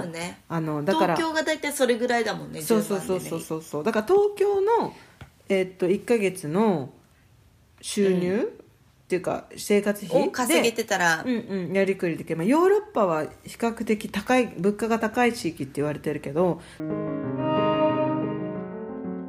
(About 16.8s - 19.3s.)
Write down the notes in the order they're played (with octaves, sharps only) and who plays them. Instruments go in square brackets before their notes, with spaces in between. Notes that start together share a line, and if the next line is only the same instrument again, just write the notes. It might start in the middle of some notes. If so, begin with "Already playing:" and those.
Already playing: [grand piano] D#3
G#3
C#4
C3
[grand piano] D#3 [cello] D#4
[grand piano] G#3
C#4
C3
D#3
G#3
F#3
F#3
A3
C4
F#3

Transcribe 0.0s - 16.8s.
よね。あのだから東京が大体それぐらいだもんねそうそうそうそうそうそう。だから東京の、えっと1ヶ月の 収入、っていうか生活費を稼げてたら、うんうん、やりくりできる、まあ、ヨーロッパは比較的高い物価が高い地域って言われてるけど